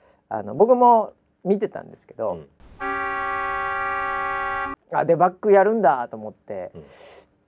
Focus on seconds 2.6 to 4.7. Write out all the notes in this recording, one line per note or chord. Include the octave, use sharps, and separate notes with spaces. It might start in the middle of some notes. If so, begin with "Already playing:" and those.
C#4 G4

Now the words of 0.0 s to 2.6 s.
あの僕も見てたんですけど、